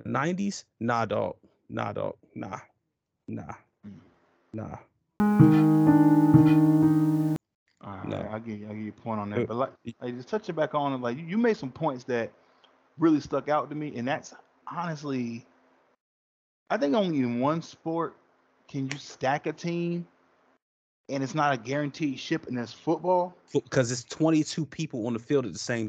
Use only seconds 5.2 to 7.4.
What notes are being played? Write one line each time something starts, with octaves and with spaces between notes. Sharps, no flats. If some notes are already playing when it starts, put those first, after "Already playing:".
Already playing: G#3
D#3
D4
D#3
D#4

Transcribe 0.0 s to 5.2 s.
'90s, nah, dog, nah, dog, nah, nah, mm. nah.